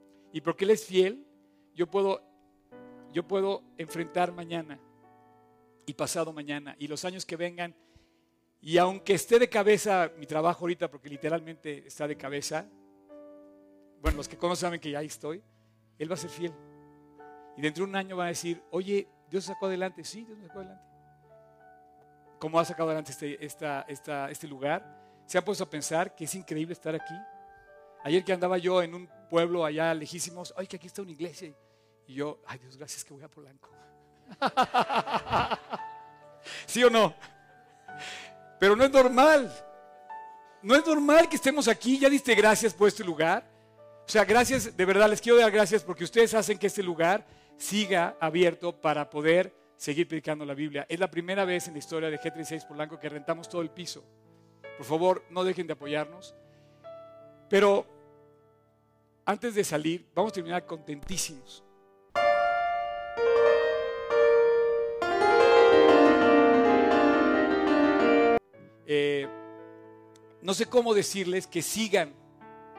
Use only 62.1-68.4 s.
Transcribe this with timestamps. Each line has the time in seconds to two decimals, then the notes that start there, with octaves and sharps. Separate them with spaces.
62.16 D5 F5
63.17 A#4
63.26 C5
63.36 D5
63.46 C5 D#5
64.10 A#4 D5
65.02 F4
65.11 G4
65.21 G#4
65.30 A#4
65.40 G#4 C5
65.51 C5
65.56 G4 A#4
65.72 D#4 G4
65.88 D4 F4
66.05 C4 D#4
66.21 A#3 D4
66.37 C4
66.54 C4
66.65 G#4
66.69 D#4 G4
66.91 D4 F4
67.12 C4 D#4
67.34 D#4 G4
67.50 D#4 G4
67.67 D4 F4
67.83 D#4 G4
67.99 A#3 D4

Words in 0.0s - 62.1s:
Y porque Él es fiel, yo puedo, yo puedo enfrentar mañana y pasado mañana y los años que vengan. Y aunque esté de cabeza mi trabajo ahorita, porque literalmente está de cabeza, bueno, los que conocen saben que ya ahí estoy, Él va a ser fiel. Y dentro de un año va a decir, oye, Dios sacó adelante. Sí, Dios me sacó adelante. ¿Cómo ha sacado adelante este, este lugar? ¿Se han puesto a pensar que es increíble estar aquí? Ayer que andaba yo en un pueblo allá lejísimos, ay, que aquí está una iglesia. Y yo, ay Dios, gracias que voy a Polanco. ¿Sí o no? Pero no es normal. No es normal que estemos aquí. Ya diste gracias por este lugar. O sea, gracias, de verdad les quiero dar gracias porque ustedes hacen que este lugar siga abierto para poder seguir predicando la Biblia. Es la primera vez en la historia de G36 Polanco que rentamos todo el piso. Por favor, no dejen de apoyarnos. Pero antes de salir, vamos a terminar contentísimos.